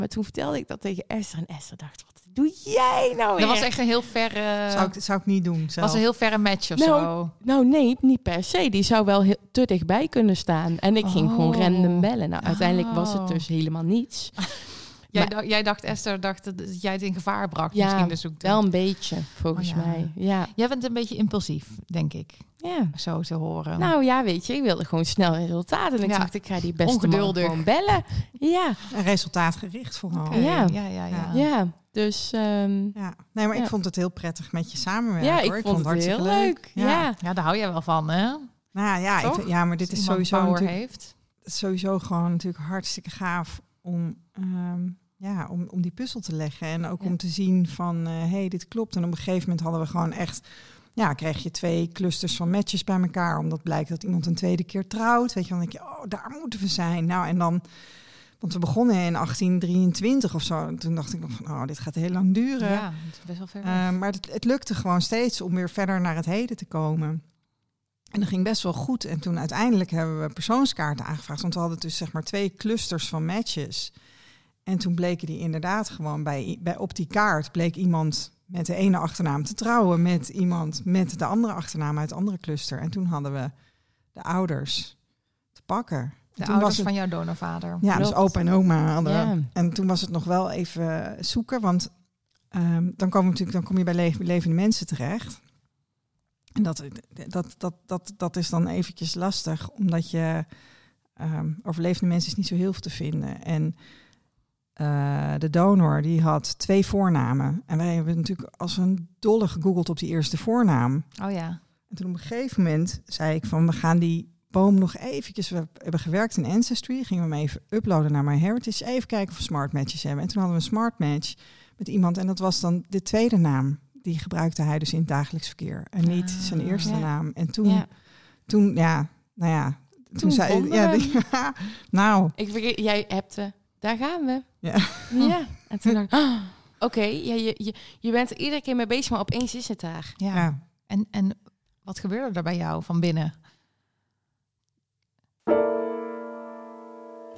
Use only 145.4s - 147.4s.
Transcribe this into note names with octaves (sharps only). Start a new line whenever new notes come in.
A#3 E4 A4 D5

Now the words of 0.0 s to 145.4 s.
Maar toen vertelde ik dat tegen Esther en Esther dacht, doe jij nou Dat was echt een heel verre... zou, ik, zou ik niet doen zelf. was een heel verre match of Nou, zo. Nou nee, niet per se. Die zou wel heel, te dichtbij kunnen staan. En ik ging gewoon Oh. random bellen. Nou, uiteindelijk was het Oh. dus helemaal niets. Jij, maar- dacht, jij dacht, Esther, dacht dat jij het in gevaar bracht. Ja, misschien de zoektocht. Wel een beetje, volgens Oh ja. mij. Ja. Jij bent een beetje impulsief, denk ik. ja. Zo te horen. Nou ja, weet je, ik wilde gewoon snel resultaten. En ik Ja. dacht, ik ga die beste man Ongeduldig. gewoon bellen. Ja, En resultaatgericht vooral. Ja, ja, ja. ja. Dus ehm, Ja. Nee, maar Ja. ik vond het heel prettig met je samenwerken. ja, ik hoor. vond het hartstikke heel leuk. Ja. Ja, daar hou jij wel van, hè? Nou ja, ik Toch? ja, maar dit Als is sowieso heeft. sowieso gewoon natuurlijk hartstikke gaaf om, ehm, ja, om, om die puzzel te leggen. En ook Ja. om te zien van, hé, hey, dit klopt. En op een gegeven moment hadden we gewoon echt... Ja, kreeg je twee clusters van matches bij elkaar. Omdat blijkt dat iemand een tweede keer trouwt. Weet je, dan denk je, oh, daar moeten we zijn. Nou, en dan... Want we begonnen in 1823 of zo. En toen dacht ik nog van, oh, dit gaat heel lang duren. Ja, het is best wel ver. Uh, maar het, het lukte gewoon steeds om weer verder naar het heden te komen. En dat ging best wel goed. En toen uiteindelijk hebben we persoonskaarten aangevraagd. Want we hadden dus zeg maar twee clusters van matches. En toen bleken die inderdaad gewoon bij, bij op die kaart bleek iemand met de ene achternaam te trouwen met iemand met de andere achternaam uit andere cluster. En toen hadden we de ouders te pakken. De toen ouders was het- van jouw donorvader. Ja, dus opa en oma. Ja. En toen was het nog wel even zoeken, want ehm, dan, komen natuurlijk, dan kom je bij le- levende mensen terecht. En dat, dat, dat, dat, dat is dan eventjes lastig, omdat je ehm over levende mensen is niet zo heel veel te vinden. En eh, de donor die had twee voornamen. En wij hebben natuurlijk als een dolle gegoogeld op die eerste voornaam. Oh ja. En toen op een gegeven moment zei ik van we gaan die boom nog eventjes, we hebben gewerkt in Ancestry, gingen we hem even uploaden naar MyHeritage, even kijken of we smart matches hebben. En toen hadden we een smart match met iemand en dat was dan de tweede naam. Die gebruikte hij dus in het dagelijks verkeer en niet Ah, zijn eerste ja. naam. En toen, Ja. toen ja, nou ja, toen, Toen zei ja, die- nou, Ik vergeet, jij hebt de, daar gaan we. Ja. Ja. En toen dacht ik, ah, oké, ja, je, je, je bent er iedere keer mee bezig, maar opeens is het daar. ja. ja. En, en wat gebeurde er bij jou van binnen?